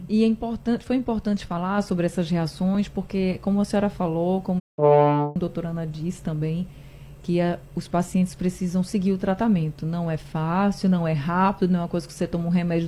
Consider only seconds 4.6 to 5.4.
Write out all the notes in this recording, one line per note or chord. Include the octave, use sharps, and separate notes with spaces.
D3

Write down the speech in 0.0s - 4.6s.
E é importante, foi importante falar sobre essas reações, porque, como a senhora falou, como